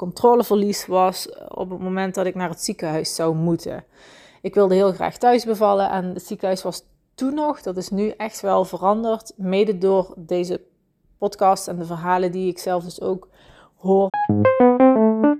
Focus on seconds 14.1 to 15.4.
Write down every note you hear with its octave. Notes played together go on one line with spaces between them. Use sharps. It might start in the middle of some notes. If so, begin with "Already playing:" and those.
G#5
G#2
C5
B3
C4
A3
D4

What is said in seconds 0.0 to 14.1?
controleverlies was op het moment dat ik naar het ziekenhuis zou moeten. Ik wilde heel graag thuis bevallen en het ziekenhuis was toen nog, dat is nu echt wel veranderd, mede door deze podcast en de verhalen die ik zelf dus ook hoor